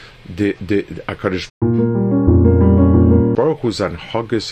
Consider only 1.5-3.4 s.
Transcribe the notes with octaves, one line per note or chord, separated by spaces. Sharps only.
A#2
A#3
G3
C#4
F2 A#2
A#3
G3
C#4
A#2
A#3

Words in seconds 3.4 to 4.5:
Baruch Hu's an haggis